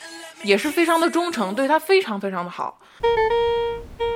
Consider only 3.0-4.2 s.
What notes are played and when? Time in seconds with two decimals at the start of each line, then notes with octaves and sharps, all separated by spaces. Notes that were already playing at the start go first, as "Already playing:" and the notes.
3.03 A#4
3.16 A4
3.30 A#4
4.00 A#4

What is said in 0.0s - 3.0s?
也是非常的忠诚，对他非常非常的好，